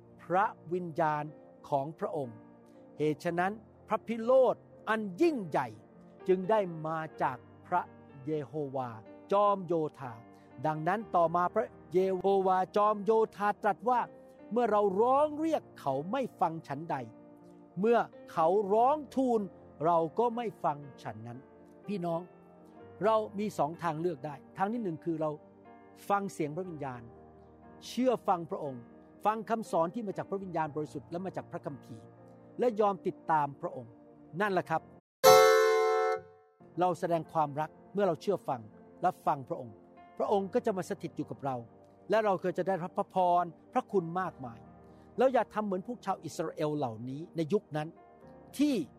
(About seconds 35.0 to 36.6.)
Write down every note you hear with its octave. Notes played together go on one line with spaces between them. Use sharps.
F#4 A4 C5